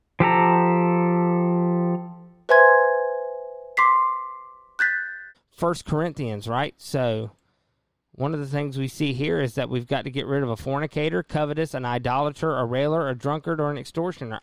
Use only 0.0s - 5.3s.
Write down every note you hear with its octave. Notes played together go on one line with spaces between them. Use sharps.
F3 G4 A4 A#5
B4 C5 E5 G#5 C6 G#6
C6 D6 B6 C7
F#6 G6 A6 B6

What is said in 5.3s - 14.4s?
First Corinthians, right? So one of the things we see here is that we've got to get rid of a fornicator, covetous, an idolater, a railer, a drunkard, or an extortioner.